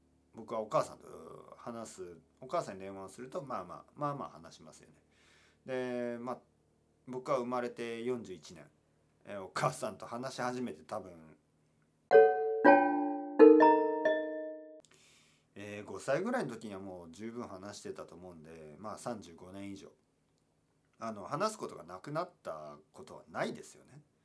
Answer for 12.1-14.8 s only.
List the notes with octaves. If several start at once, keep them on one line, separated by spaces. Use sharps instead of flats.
A4 C#5 F#5
D4 F4 C#5 G5 A5
D#4 A4 A#4
D#5 A#5
D#5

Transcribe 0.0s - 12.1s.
僕はお母さんと話すお母さんに電話をするとまあまあまあまあ話しますよね。でまあ 僕は生まれて41年、え、お母さんと話し始めて多分、